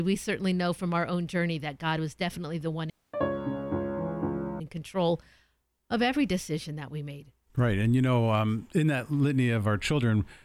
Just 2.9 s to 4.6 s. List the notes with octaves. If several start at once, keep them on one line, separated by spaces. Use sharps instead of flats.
D5
C#2 C#5
C#3
C#2
E3
C#2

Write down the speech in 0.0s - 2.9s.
we certainly know from our own journey that God was definitely the one